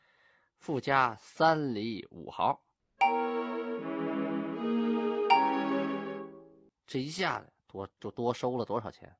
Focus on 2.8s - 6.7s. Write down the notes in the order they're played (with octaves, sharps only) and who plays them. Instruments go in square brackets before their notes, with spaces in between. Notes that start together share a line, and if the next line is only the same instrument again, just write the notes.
[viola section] B3 E4 A#4 C#5 [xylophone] G5 A#5
[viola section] E3 G#3 C#4
A#3 D#4 G#4
[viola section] E3 G#3 C#4 G4 C#5 [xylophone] G5 A#5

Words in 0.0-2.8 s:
附加三厘五毫，